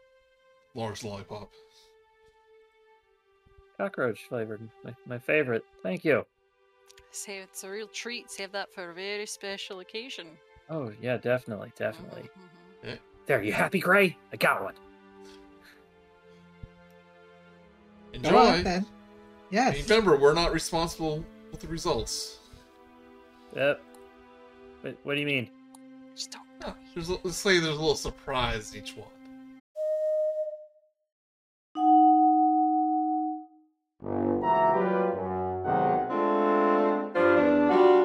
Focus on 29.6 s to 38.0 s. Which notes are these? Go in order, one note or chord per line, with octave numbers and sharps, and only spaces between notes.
D#5
D#4 F#5 G#5
G1
C#2 E3 A#3 F#4 E5 A#5
F#3 G3 A#3 F4 G4 B4
F#2
B1 G#2 C3 D#3 G#4 F#5
G#3 A3 C4 D4 F4
G2 F3 D4 F4 C5
E2 D4
G3 D4 F4 F#4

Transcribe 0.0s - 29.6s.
large lollipop. Cockroach flavored, my, my favorite. Thank you. Say it's a real treat. Save that for a very special occasion. Oh yeah, definitely, definitely. Mhm, mhm. There, you happy, Gray? I got one. Enjoy. Go on, then. And Yes. remember, we're not responsible with the results. Yep. What, what do you mean? Just don't. Yeah, there's let's say there's a little surprise each one.